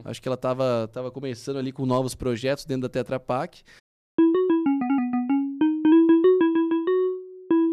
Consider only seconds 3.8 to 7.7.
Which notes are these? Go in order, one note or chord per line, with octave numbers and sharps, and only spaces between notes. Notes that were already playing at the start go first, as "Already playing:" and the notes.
E4
F#4
E4
C#4
B3
C#4
B3
B3
C#4
D#4
D#4
E4
E4
F#4
E4
E4
E4
F#4
E4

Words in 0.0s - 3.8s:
Acho que ela estava tava começando ali com novos projetos dentro da Tetra Pak.